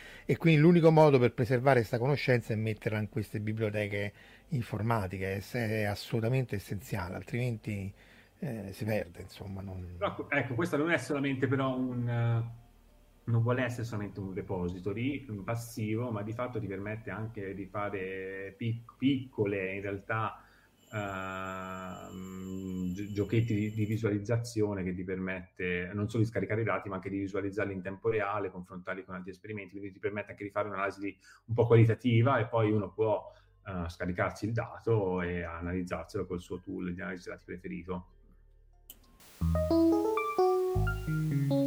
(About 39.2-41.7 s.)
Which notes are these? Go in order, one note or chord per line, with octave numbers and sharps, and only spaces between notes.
E2
D#5
E4
G#4
A4
D6
F#4
G#1
F6
D#3
C#3
C#4